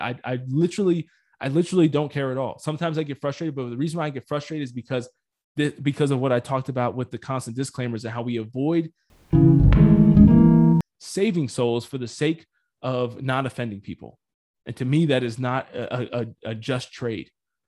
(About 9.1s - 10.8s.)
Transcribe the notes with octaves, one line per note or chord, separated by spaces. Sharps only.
C#3 E3
G1 C2
D#3 E3 G#3 A3
D1 G#3 C#4
E3 A#3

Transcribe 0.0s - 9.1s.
I, I literally I literally don't care at all. Sometimes I get frustrated, but the reason why I get frustrated is because because of what I talked about with the constant disclaimers and how we avoid